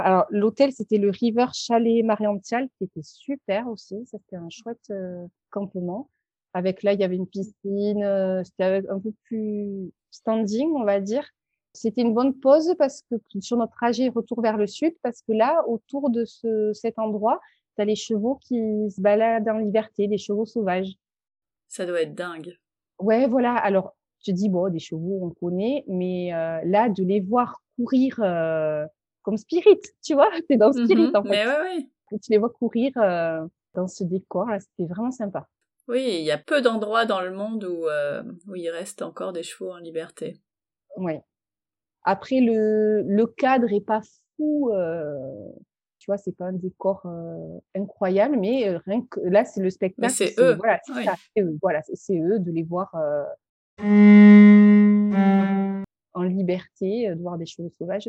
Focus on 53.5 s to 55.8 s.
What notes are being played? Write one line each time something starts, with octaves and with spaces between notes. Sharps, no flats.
G#3
G3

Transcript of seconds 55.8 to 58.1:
en liberté, de voir des choses sauvages.